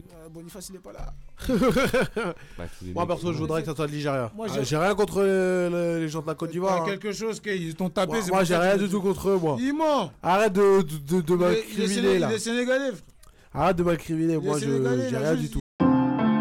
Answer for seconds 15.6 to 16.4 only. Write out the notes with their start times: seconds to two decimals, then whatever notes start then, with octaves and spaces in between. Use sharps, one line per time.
15.80 D2 C3 F3 C4
16.19 A3